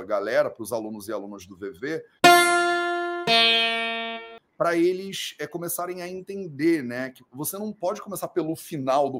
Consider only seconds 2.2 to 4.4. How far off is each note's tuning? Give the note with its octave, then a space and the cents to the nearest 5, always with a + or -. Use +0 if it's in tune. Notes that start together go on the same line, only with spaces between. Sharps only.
F4 -5
A#3 -35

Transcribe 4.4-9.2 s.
para eles é, começarem a entender, né, que você não pode começar pelo final do